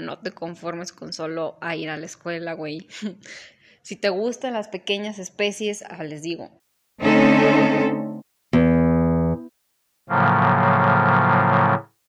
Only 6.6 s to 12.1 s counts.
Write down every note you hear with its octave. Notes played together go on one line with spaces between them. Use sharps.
D3 A3 C4 C#4 D#4 A4
E2
A2 C#3 F3 F#3 A#3